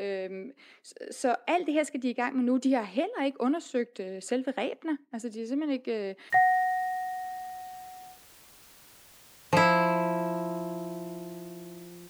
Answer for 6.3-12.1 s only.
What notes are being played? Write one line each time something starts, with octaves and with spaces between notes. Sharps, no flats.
F#5 A#6
F3 E4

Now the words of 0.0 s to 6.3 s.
Øh, så, så alt det her skal de i gang med nu. De har heller ikke undersøgt øh, selve ræbene, altså de har simpelthen ikke øh,